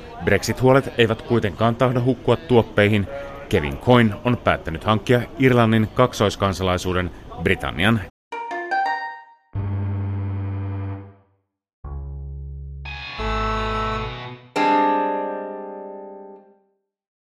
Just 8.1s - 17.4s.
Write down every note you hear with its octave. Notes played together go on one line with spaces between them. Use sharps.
A#4
F4
G5
A#5
G2 G#3
C#2
B2 G#5
G#1 A3 E6
G3 G#3 C4 D4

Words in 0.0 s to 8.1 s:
Brexit-huolet eivät kuitenkaan tahdo hukkua tuoppeihin. Kevin Coyne on päättänyt hankkia Irlannin kaksoiskansalaisuuden Britannian